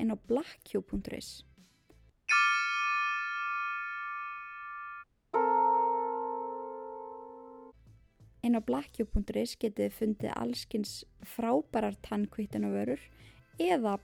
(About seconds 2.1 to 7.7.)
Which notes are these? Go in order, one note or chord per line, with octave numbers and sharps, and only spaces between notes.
D6 F6 A6 C#7 D#7 E7
C4 A4 A#4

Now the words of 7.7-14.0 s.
Inn á blackcube.is getur þið fundið allskins frábærar tannkvítunavörur eða